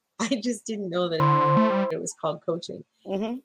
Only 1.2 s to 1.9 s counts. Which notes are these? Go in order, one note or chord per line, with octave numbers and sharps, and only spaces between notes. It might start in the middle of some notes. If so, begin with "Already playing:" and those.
Already playing: D3 E4 C5 E5
A3
G3